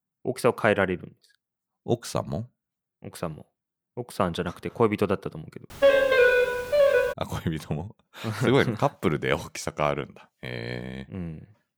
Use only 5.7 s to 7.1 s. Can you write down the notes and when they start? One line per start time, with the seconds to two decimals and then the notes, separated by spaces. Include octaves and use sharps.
5.82 C#5
5.89 C5
6.11 C5
6.18 B4
6.72 D5
6.80 C#5
6.87 C5
6.93 B4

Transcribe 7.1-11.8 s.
あ、恋人も？すごいね。カップルで大きさ変わるんだ。へえ。うん。